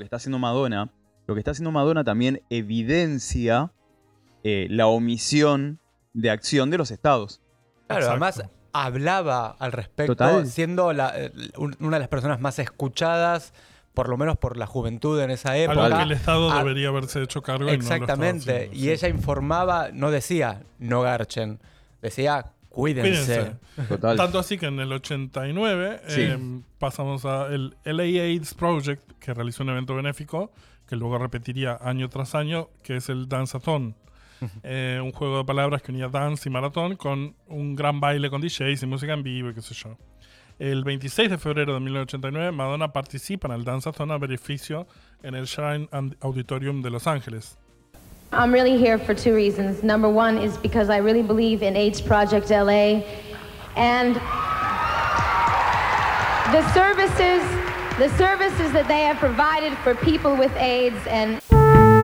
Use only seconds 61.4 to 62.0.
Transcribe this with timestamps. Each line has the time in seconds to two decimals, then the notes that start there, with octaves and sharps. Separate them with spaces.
61.52 C#3 A4
61.75 A2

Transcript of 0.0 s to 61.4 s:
está haciendo Madonna, lo que está haciendo Madonna también evidencia eh, la omisión de acción de los estados. Claro, Exacto. además hablaba al respecto, Total. siendo la- eh, un- una de las personas más escuchadas, por lo menos por la juventud en esa Algo época. que el Estado Ah, debería haberse hecho cargo y no lo estaba Exactamente. haciendo, y sí. ella informaba, no decía no garchen, decía cuídense. Cuídense. Total. Tanto así que en el 89 Sí. eh, pasamos al LA AIDS Project, que realizó un evento benéfico, que luego repetiría año tras año, que es el Danceathon. Eh, un juego de palabras que unía dance y maratón con un gran baile con DJs y música en vivo y qué sé yo. El 26 de febrero de 1989, Madonna participa en el Danceathon a beneficio en el Shrine Auditorium de Los Ángeles. I'm really here for two reasons. Number one is because I really believe in AIDS Project LA and the services the services that they have provided for people with AIDS and